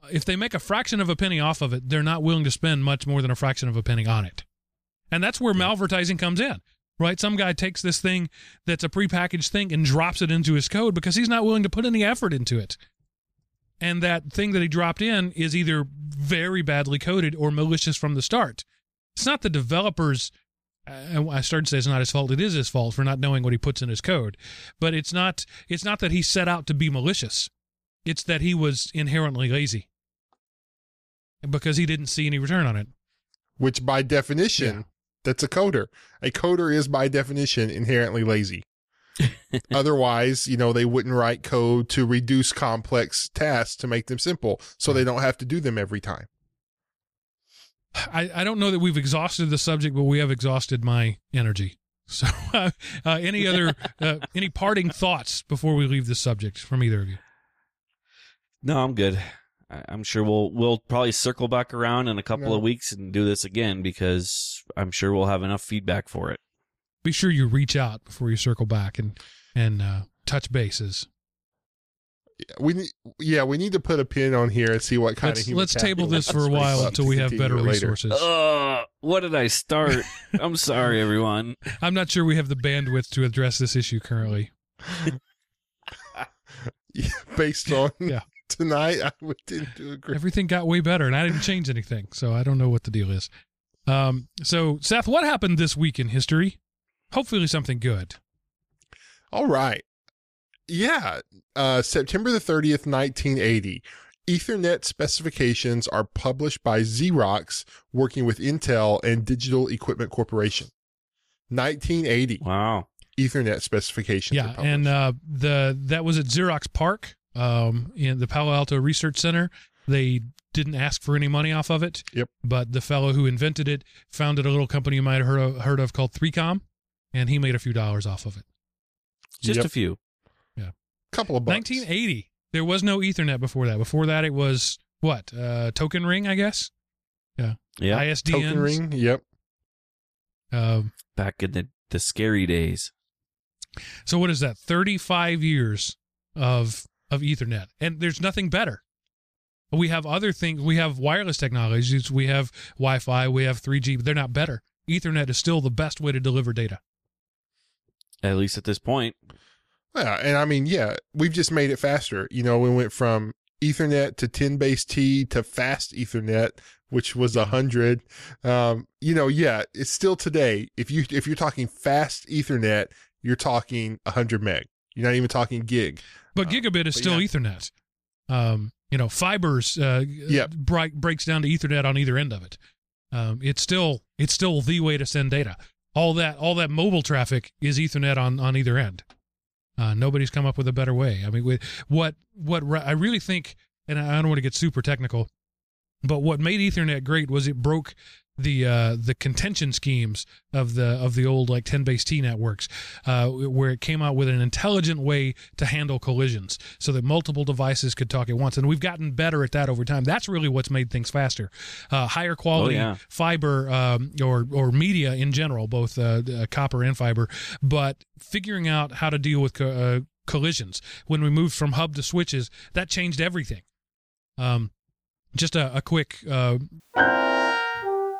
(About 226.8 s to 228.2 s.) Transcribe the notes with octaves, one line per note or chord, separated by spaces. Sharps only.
A#2 C4 E4 A#4 F#5 F#6 G6
G4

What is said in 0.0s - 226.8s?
if they make a fraction of a penny off of it, they're not willing to spend much more than a fraction of a penny on it. And that's where malvertising comes in. Right? Some guy takes this thing that's a prepackaged thing and drops it into his code because he's not willing to put any effort into it. And that thing that he dropped in is either very badly coded or malicious from the start. It's not the developer's I I started to say it's not his fault. It is his fault for not knowing what he puts in his code. But it's not. It's not that he set out to be malicious. It's that he was inherently lazy because he didn't see any return on it. which by definition, Yeah. that's a coder. A coder is by definition inherently lazy. Otherwise, you know, they wouldn't write code to reduce complex tasks to make them simple so they don't have to do them every time. I, I don't know that we've exhausted the subject, but we have exhausted my energy. So, uh, uh, any other uh, any parting thoughts before we leave the subject from either of you? No, I'm good. I- I'm sure we'll we'll probably circle back around in a couple No. of weeks and do this again because I'm sure we'll have enough feedback for it. Be sure you reach out before you circle back and and uh, touch bases. We need, yeah, we need to put a pin on here and see what kind Let's of human let's table this for a while until we have better resources. Uh, what did I start? I'm sorry, everyone. I'm not sure we have the bandwidth to address this issue currently. Based on Yeah. tonight, I would tend to agree. Everything got way better, and I didn't change anything, so I don't know what the deal is. Um, so Seth, what happened this week in history? Hopefully, something good. All right. Yeah. Uh, September the 30th, 1980. Ethernet specifications are published by Xerox working with Intel and Digital Equipment Corporation. 1980. Wow. Ethernet specifications. are Yeah, published. and uh, the that was at Xerox PARC um, in the Palo Alto Research Center. They didn't ask for any money off of it. Yep. But the fellow who invented it founded a little company you might have heard of, heard of called 3Com, and he made a few dollars off of it. Just Yep. a few. Yeah. Couple of bucks. 1980. There was no Ethernet before that. Before that, it was what uh, token ring, I guess. Yeah. ISDNs. Token ring. Yep. Um, Back in the, the scary days. so what is that? 35 years of of Ethernet, and there's nothing better. We have other things. We have wireless technologies. We have Wi-Fi. We have 3G. But they're not better. Ethernet is still the best way to deliver data. At least at this point. Yeah, and I mean, yeah, we've just made it faster. You know, we went from Ethernet to 10 base T to fast Ethernet, which was a hundred. Um, you know, yeah, it's still today. If you, if you're talking fast Ethernet, you're talking a hundred meg. You're not even talking gig. But Uh, gigabit is but still yeah. Ethernet. Um, you know, fibers uh, Yep. break, breaks down to Ethernet on either end of it. Um, it's still it's still the way to send data. All that all that mobile traffic is Ethernet on on either end. Uh, nobody's come up with a better way. I mean, with what what I really think, and I don't want to get super technical, but what made Ethernet great was it broke the uh, the contention schemes of the of the old like 10 base T networks, uh, where it came out with an intelligent way to handle collisions, so that multiple devices could talk at once. And we've gotten better at that over time. That's really what's made things faster. Uh, higher quality Oh, yeah. fiber um, or or media in general, both uh, uh, copper and fiber, but figuring out how to deal with co- uh, collisions when we moved from hub to switches, that changed everything. Um, just a, a quick uh,